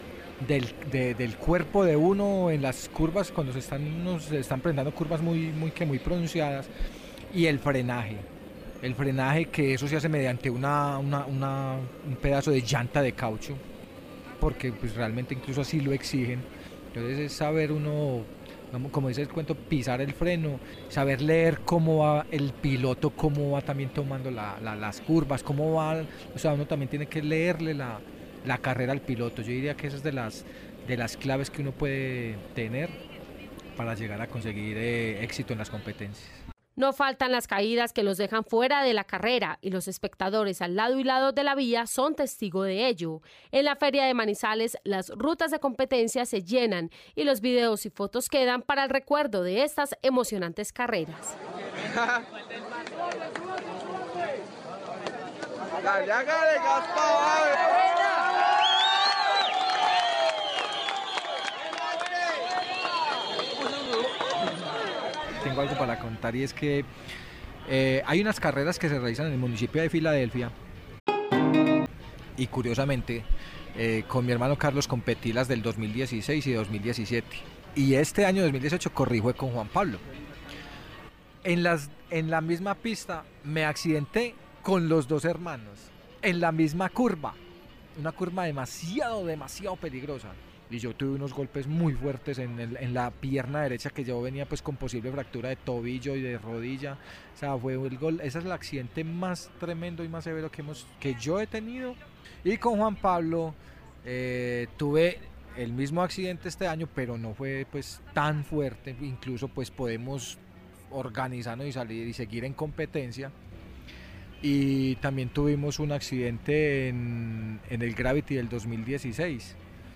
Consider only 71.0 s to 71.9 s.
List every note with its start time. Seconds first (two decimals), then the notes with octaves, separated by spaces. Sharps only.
71.08 G#4
71.31 C2 C3 D#3 G4
71.54 D#4
71.66 D#4